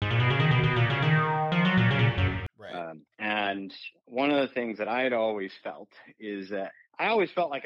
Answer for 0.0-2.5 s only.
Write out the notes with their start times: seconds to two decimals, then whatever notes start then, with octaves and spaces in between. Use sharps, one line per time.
0.02 G#2
0.11 A#2
0.20 B2
0.30 C#3
0.40 D#3
0.51 B2
0.63 B2
0.76 A#2
0.90 C#3
1.02 D#3
1.52 F3
1.65 F#3
1.77 A#2
1.91 C#3
1.99 A#2
2.18 F#2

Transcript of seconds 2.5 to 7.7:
Right. Um, and one of the things that I had always felt is that I always felt like